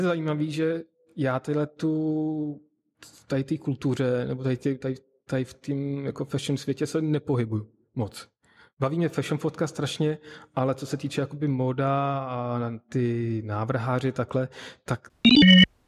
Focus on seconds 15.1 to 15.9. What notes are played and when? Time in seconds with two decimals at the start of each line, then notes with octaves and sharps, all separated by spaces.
15.25 A#3
15.31 B3
15.36 D4
15.42 F#3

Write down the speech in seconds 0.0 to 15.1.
zajímavý, že já tyhle tu tady té kultuře, nebo tady, tady, tady v tím jako fashion světě se nepohybuju moc. Baví mě fashion fotka strašně, ale co se týče jakoby moda a ty návrháři takhle, tak